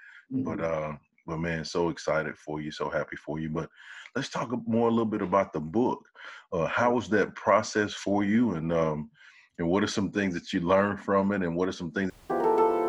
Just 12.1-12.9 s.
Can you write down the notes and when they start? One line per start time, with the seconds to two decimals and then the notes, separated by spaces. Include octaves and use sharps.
12.29 F3 G#3 B3 E4 G4
12.40 A4 A#4
12.58 A4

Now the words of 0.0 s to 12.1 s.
Mm-hmm. But uh, but man, so excited for you, so happy for you. But let's talk more a little bit about the book. Uh, how was that process for you, and um, and what are some things that you learned from it, and what are some things